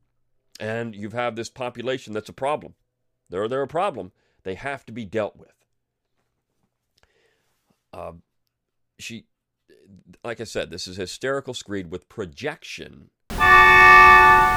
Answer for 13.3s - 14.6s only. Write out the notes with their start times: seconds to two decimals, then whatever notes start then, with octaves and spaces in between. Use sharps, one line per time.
13.41 F#4 A5 D6